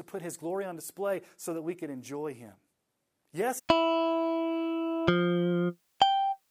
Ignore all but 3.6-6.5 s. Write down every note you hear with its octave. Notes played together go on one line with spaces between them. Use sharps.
E4
F3
G5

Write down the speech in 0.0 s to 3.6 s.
to put His glory on display so that we could enjoy Him. Yes,